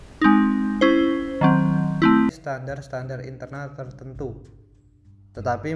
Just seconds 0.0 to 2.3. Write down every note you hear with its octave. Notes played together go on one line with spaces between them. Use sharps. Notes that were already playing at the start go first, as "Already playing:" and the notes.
G#3 C4 D#4
C#4 E4 C5
D#3 F#3 C4
A3 C4 E4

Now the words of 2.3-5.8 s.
standar-standar internal tertentu, tetapi